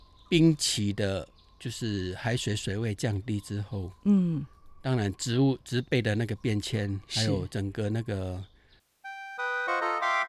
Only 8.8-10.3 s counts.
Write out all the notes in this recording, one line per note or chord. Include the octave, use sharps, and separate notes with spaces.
G5
B4 G5 D#6
F4 C5 D#5 F#5 C#6
F4 A4 D#5 A#5
E5 F5 G5 C6 D6